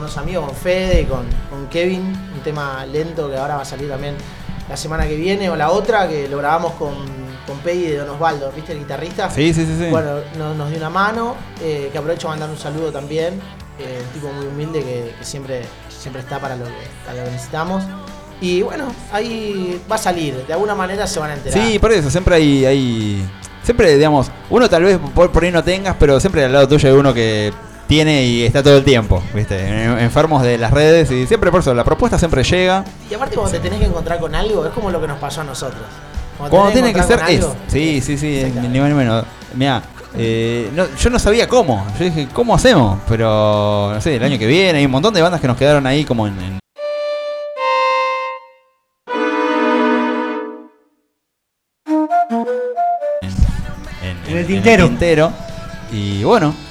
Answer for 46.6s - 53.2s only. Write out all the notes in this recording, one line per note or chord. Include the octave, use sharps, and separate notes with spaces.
D5
C5 A#5
B3 D4 D#4 A4 B4
D#4
F5
A#3
B4
F5
D5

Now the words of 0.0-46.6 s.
unos amigos, con Fede y con, con Kevin, un tema lento que ahora va a salir también la semana que viene o la otra, que lo grabamos con, con Peggy de Don Osvaldo, ¿viste el guitarrista? Sí, sí, sí, sí. Bueno, no- nos dio una mano, eh, que aprovecho a mandar un saludo también, eh, un tipo muy humilde que, que siempre, siempre está para lo, que, para lo que necesitamos. Y bueno, ahí va a salir, de alguna manera se van a enterar. Sí, por eso, siempre hay, hay. Siempre, digamos, uno tal vez por, por ahí no tengas, pero siempre al lado tuyo hay uno que tiene y está todo el tiempo, ¿viste? En- Enfermos de las redes y siempre por eso, la propuesta siempre llega. Y aparte cuando te tenés que encontrar con algo, es como lo que nos pasó a nosotros. Cuando te tiene que ser es. algo, Sí, sí, sí, Exactamente. ni más ni menos. Mirá, eh, no, yo no sabía cómo. Yo dije, ¿cómo hacemos? Pero, no sé, el año que viene hay un montón de bandas que nos quedaron ahí como en, en-